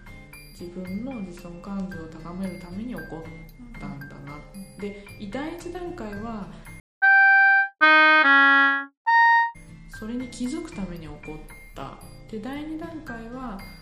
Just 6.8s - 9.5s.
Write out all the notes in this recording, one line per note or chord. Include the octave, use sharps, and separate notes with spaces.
G5
D#4
C#4
A#5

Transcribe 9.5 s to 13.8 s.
それに気づくために起こった。で第二段階は